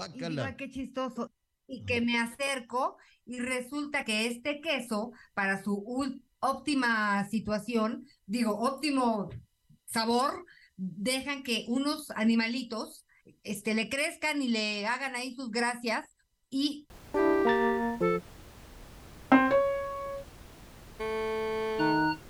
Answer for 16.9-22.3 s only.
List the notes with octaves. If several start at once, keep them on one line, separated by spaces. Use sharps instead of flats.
D4 E4 G4
A#3 A#5 A6
F3 A4
C4
C#5
A3
D#3 A#5 F#6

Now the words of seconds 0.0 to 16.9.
"Ay, Guácala. qué chistoso. Y que me acerco y resulta que este queso, para su óptima situación, digo, óptimo sabor, dejan que unos animalitos este, le crezcan y le hagan ahí sus gracias. Y